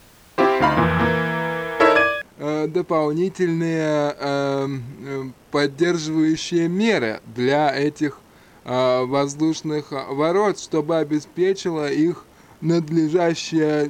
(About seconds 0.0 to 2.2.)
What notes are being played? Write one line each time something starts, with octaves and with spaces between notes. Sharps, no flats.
C4 E4 F4 G4 C5
D2 D#4 F5 B5
F2 A#2 E3
E3 A#3
D#4 E4 A4 A#4 C#5 E5
D5 G#6 D#7